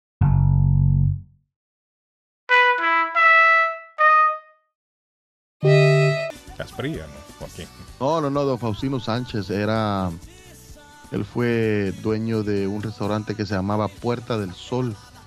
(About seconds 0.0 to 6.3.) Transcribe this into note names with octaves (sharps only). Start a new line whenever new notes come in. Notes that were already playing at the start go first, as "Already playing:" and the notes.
F#1
B4
E4
E5
D#5
D3 G4 D#5 E5